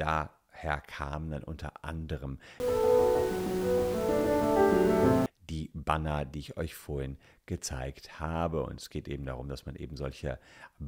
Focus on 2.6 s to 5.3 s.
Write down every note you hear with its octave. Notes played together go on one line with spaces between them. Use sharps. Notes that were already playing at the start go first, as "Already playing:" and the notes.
Already playing: B3
A4
B3
F#4
F#4
F#3
F#3
B3
F#4
A3
D4
D4
A3
G4
F#3
A3
C3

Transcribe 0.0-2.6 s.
Daher kamen dann unter anderem